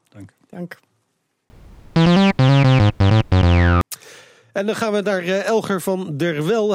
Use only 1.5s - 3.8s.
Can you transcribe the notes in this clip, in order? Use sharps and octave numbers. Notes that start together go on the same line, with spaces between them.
E3
F3
G3
C3
C#3
C3
G#2
G2
A2
F#2
F2